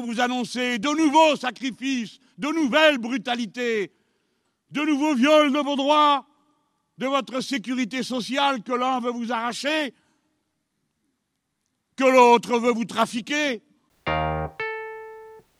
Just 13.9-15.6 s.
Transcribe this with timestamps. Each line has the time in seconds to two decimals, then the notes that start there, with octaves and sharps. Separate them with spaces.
14.07 D#2 D#3 A#4 F5
14.60 A4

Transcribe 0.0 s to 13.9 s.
vous annoncer de nouveaux sacrifices, de nouvelles brutalités, de nouveaux viols de vos droits, de votre sécurité sociale que l'un veut vous arracher, que l'autre veut vous trafiquer,